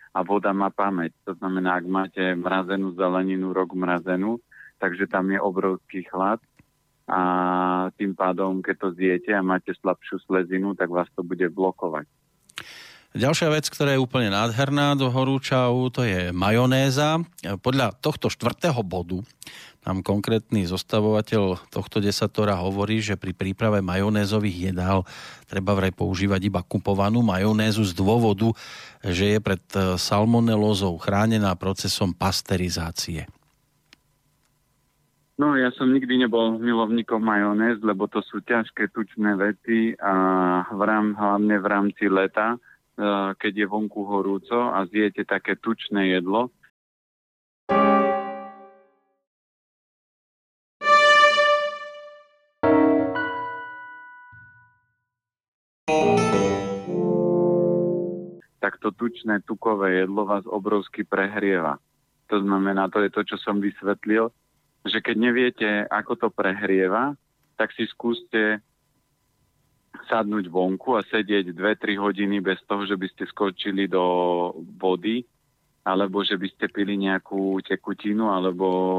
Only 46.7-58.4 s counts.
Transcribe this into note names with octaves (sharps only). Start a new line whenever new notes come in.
G#3 C#4 G4 C#5
D5
C#4 D#4 A#4 C#5 E5 F#5
B5 F#6
D#3
A#1
A4
G2
D3 F3 G3 A3